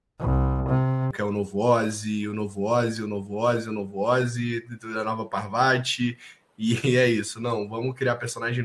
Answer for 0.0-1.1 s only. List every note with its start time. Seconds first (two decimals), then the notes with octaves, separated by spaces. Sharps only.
0.20 C2
0.68 C3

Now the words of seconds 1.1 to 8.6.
que é o novo Ozzy, o novo Ozzy, o novo Ozzy, o novo Ozzy, da nova Parvati, e é isso. Não, vamos criar personagem